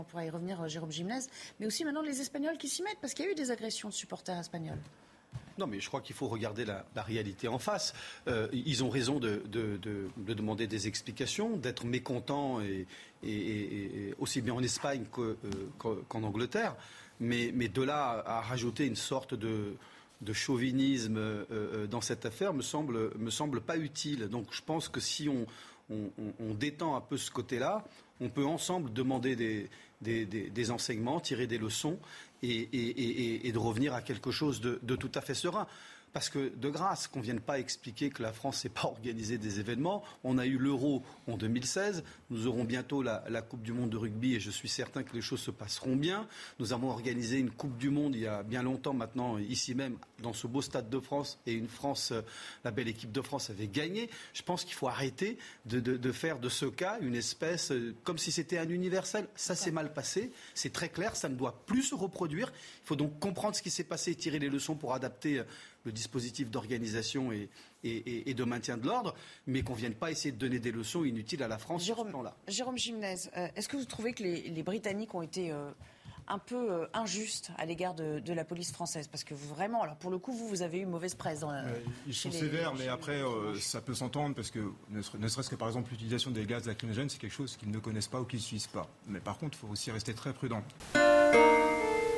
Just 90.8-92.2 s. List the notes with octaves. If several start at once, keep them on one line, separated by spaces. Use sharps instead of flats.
D4 F4 F#6
A#3 D#4 A#4 A#5 C7
A4